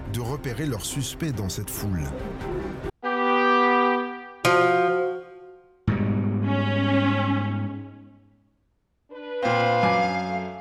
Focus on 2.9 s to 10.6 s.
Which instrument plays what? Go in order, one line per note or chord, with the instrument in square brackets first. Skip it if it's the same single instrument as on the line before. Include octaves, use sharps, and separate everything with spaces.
[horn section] B3 G4
[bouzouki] F3 [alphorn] F#4
[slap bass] G#2 B2 G3
[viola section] C#4
[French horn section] D4 B4
[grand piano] A#2 C4 [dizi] F5
[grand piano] F#2 G#5 D6
[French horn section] A3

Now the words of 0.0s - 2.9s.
de repérer leurs suspects dans cette foule.